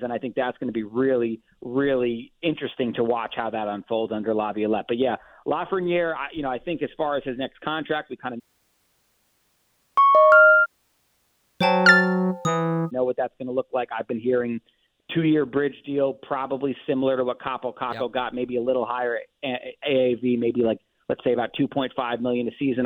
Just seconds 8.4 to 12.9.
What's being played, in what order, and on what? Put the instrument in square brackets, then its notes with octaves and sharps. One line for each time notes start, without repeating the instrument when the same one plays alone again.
[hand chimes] C#6
D#5
F6
[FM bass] F#3 [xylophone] C5 G5 A5
[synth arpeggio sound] F6 A6
[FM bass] E3 [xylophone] D#6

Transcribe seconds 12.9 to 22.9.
know what that's going to look like. I've been hearing two year bridge deal, probably similar to what Kaapo Kakko Yep. got, maybe a little higher AAV, maybe like let's say about 2.5 million a season.